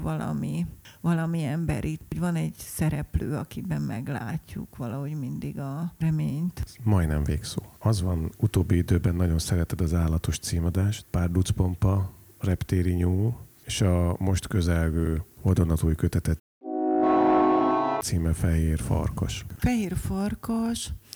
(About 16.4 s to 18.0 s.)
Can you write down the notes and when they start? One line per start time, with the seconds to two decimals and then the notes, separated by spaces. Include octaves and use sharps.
16.65 C4 D#4 F#4
17.01 A2 C#3 A3